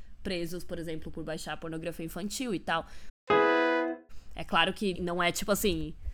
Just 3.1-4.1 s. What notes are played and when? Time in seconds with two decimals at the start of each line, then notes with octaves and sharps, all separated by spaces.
3.30 B3 E4 G#4 B4 C5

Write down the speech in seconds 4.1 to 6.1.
É claro que não é tipo assim,